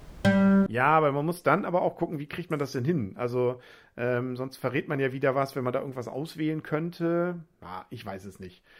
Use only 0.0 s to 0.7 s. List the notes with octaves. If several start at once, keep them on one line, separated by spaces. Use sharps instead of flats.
G3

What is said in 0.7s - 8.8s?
Ja, aber man muss dann aber auch gucken, wie kriegt man das denn hin? Also Ähm, sonst verrät man ja wieder was, wenn man da irgendwas auswählen könnte. Ah, ich weiß es nicht.